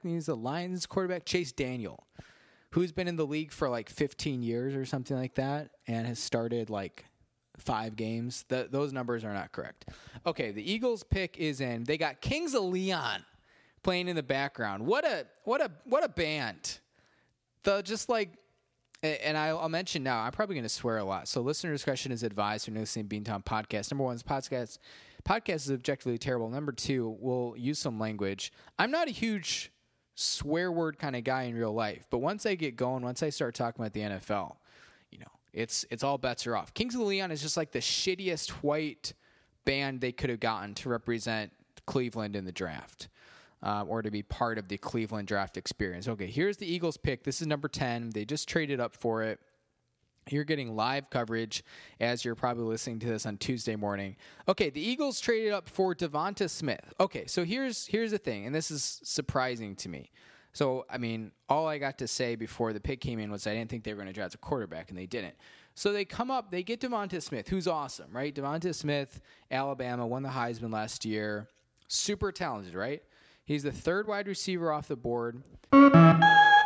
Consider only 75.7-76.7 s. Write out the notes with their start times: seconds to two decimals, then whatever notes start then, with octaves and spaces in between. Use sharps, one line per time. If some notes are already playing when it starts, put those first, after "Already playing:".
75.73 C#4
75.94 E3
76.22 G#5